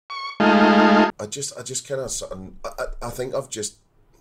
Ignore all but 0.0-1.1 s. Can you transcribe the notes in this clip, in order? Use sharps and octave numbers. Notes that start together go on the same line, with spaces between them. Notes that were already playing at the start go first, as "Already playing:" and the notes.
C#6
G#3 A3 D#4 F4